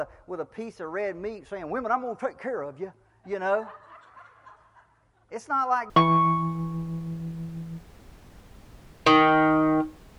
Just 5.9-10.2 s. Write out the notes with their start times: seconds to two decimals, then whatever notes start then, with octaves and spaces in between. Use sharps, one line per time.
5.96 E3 C#6
9.06 D#3